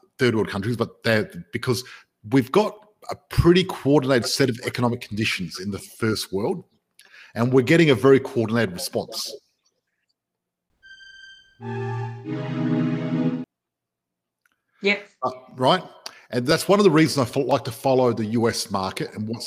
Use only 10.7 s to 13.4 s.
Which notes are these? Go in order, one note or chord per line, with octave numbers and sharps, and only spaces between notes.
G6
A#2 G4 G#5 A5
C3 D#3 E3 B3 D#4 G#4